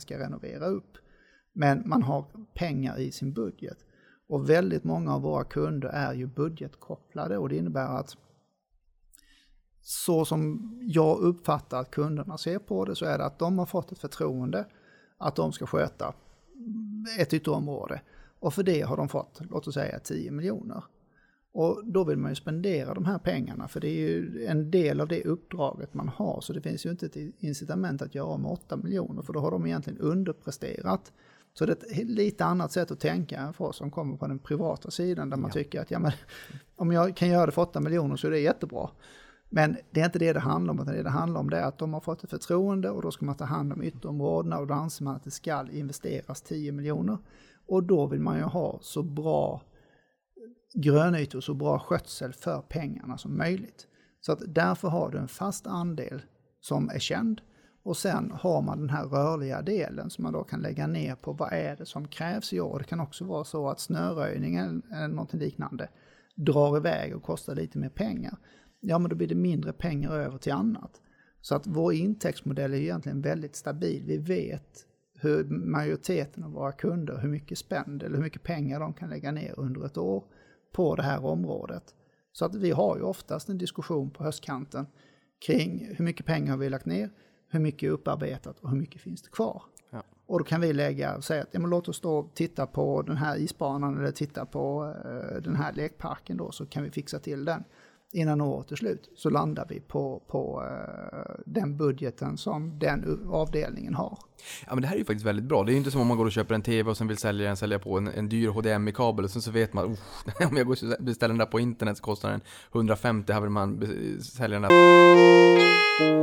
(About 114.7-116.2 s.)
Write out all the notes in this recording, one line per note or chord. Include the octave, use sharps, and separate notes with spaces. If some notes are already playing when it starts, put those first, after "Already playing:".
Already playing: F3 C5
A#4
G#4
D#3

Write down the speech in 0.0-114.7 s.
ska renovera upp. Men man har pengar i sin budget. Och väldigt många av våra kunder är ju budgetkopplade och det innebär att så som jag uppfattar att kunderna ser på det så är det att de har fått ett förtroende att de ska sköta ett ytterområde. Och för det har de fått, låt oss säga 10 miljoner. Och då vill man ju spendera de här pengarna för det är ju en del av det uppdraget man har så det finns ju inte ett incitament att göra med 8 miljoner för då har de egentligen underpresterat Så det är ett lite annat sätt att tänka än för oss som kommer på den privata sidan där man Ja. tycker att ja, men, om jag kan göra det för 8 miljoner så är det jättebra. Men det är inte det det handlar om, utan det det handlar om det är att de har fått ett förtroende och då ska man ta hand om ytterområdena och då anser man att det ska investeras 10 miljoner. Och då vill man ju ha så bra grönytor och så bra skötsel för pengarna som möjligt. Så att därför har du en fast andel som är känd och sen har man den här rörliga delen som man då kan lägga ner på vad är det som krävs i år. Det kan också vara så att snöröjningen eller något liknande drar iväg och kostar lite mer pengar. Ja, men då blir det mindre pengar över till annat. Så att vår intäktsmodell är egentligen väldigt stabil. Vi vet hur majoriteten av våra kunder, hur mycket spänd eller hur mycket pengar de kan lägga ner under ett år på det här området. Så att vi har ju oftast en diskussion på höstkanten kring hur mycket pengar har vi lagt ner, hur mycket är upparbetat och hur mycket finns det kvar. Ja. Och då kan vi lägga och säga att ja, men låt oss då titta på den här isbanan eller titta på eh, den här lekparken då så kan vi fixa till den. Innan året är slut så landar vi på, på eh, den budgeten som den avdelningen har. Ja men det här är ju faktiskt väldigt bra. Det är ju inte som om man går och köper en TV och sen vill sälja den, sälja på en, en dyr HDMI-kabel och sen så vet man, "Oh, om jag går och beställer den där på internet så kostar den 150, här vill man sälja den där